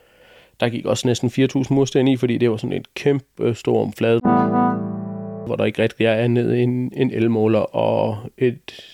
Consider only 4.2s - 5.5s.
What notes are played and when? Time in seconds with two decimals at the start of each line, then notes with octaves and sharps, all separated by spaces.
4.24 A2 E3 G3 B3
4.51 B3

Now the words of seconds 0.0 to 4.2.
Der gik også næsten 4.000 mursten i, fordi det var sådan et kæmpe stor flade,